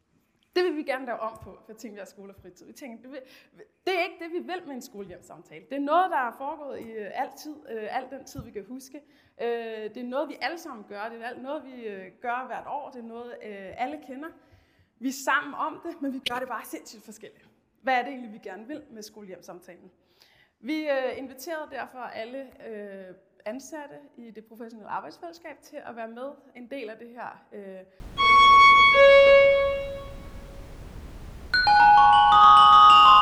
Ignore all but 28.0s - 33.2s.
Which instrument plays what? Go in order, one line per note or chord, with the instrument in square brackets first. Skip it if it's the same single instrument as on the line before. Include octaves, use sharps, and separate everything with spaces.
[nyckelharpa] C#6
C#5
[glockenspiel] F#6
G#5
A#5
C#6
F#7
D#6
C#6
F#7
D#6
F7
C6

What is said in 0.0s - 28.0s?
Det vil vi gerne lave om på for Tingbjerg Skole og Fritid. Vi tænker, det, vil, det er ikke det, vi vil med en skolehjemsamtale. Det er noget, der er foregået i øh, al tid, øh, al den tid, vi kan huske. Øh, det er noget, vi alle sammen gør. Det er noget, vi øh, gør hvert år. Det er noget, øh, alle kender. Vi er sammen om det, men vi gør det bare sindssygt forskelligt. Hvad er det egentlig, vi gerne vil med skolehjemsamtalen? Vi øh, inviterede derfor alle øh, ansatte i det professionelle arbejdsfællesskab til at være med en del af det her, øh,